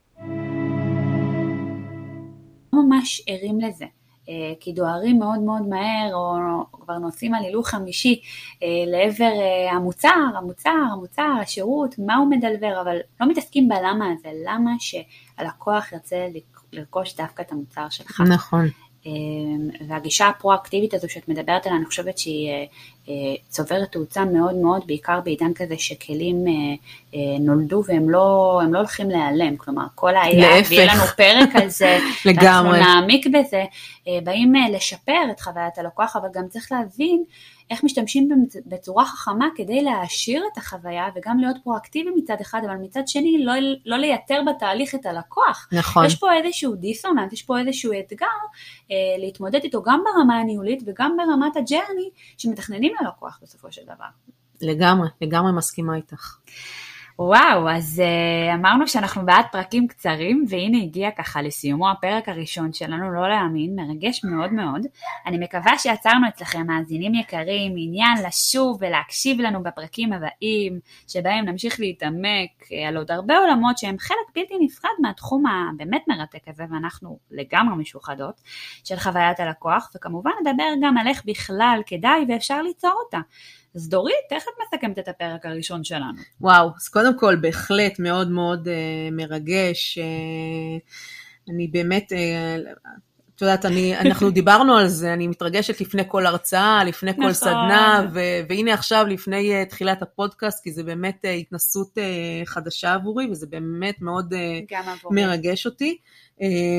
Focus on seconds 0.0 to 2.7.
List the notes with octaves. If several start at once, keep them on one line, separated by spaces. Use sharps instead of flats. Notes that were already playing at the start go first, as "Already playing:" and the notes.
G#2 C#3 G3 E4 E5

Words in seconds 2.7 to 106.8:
ממש ערים לזה. אה, כי דוהרים מאוד מאוד מהר, או כבר נוסעים על הילוך חמישי אה, לעבר אה, המוצר, המוצר, המוצר, השירות, מה הוא מדלבר, אבל לא מתעסקים בלמה הזה, למה שהלקוח ירצה לרכוש דווקא את המוצר שלך. נכון. והגישה הפרואקטיבית הזו שאת מדברת עליה, אני חושבת שהיא צוברת תאוצה מאוד מאוד, בעיקר בעידן כזה שכלים נולדו והם לא, לא הולכים להיעלם, כלומר כל ה-AI, ויהיה לנו פרק על זה, ואנחנו נעמיק בזה, באים לשפר את חוויית הלקוח, אבל גם צריך להבין איך משתמשים בצורה חכמה כדי להעשיר את החוויה וגם להיות פרואקטיבי מצד אחד, אבל מצד שני לא, לא לייתר בתהליך את הלקוח. נכון. יש פה איזשהו דיסוננס, יש פה איזשהו אתגר אה, להתמודד איתו גם ברמה הניהולית וגם ברמת הג'רני שמתכננים ללקוח בסופו של דבר. לגמרי, לגמרי מסכימה איתך. וואו, אז uh, אמרנו שאנחנו בעד פרקים קצרים, והנה הגיע ככה לסיומו הפרק הראשון שלנו, לא להאמין, מרגש מאוד מאוד. אני מקווה שיצרנו אצלכם, מאזינים יקרים, עניין לשוב ולהקשיב לנו בפרקים הבאים, שבהם נמשיך להתעמק uh, על עוד הרבה עולמות שהם חלק בלתי נפרד מהתחום הבאמת מרתק הזה, ואנחנו לגמרי משוחדות, של חוויית הלקוח, וכמובן נדבר גם על איך בכלל כדאי ואפשר ליצור אותה. אז דורית, איך את מסכמת את הפרק הראשון שלנו? וואו, אז קודם כל בהחלט מאוד מאוד uh, מרגש. Uh, אני באמת, uh, את יודעת, אני, אנחנו דיברנו על זה, אני מתרגשת לפני כל הרצאה, לפני כל נכון. סדנה, ו- והנה עכשיו לפני uh, תחילת הפודקאסט, כי זה באמת uh, התנסות uh, חדשה עבורי, וזה באמת מאוד uh, מרגש אותי. Uh,